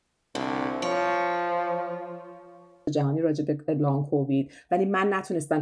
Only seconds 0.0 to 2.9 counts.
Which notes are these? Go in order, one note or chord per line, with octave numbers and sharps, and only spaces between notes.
C2 D3
F3 C#5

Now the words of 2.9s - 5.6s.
جهانی راجع به long COVID ولی من نتونستم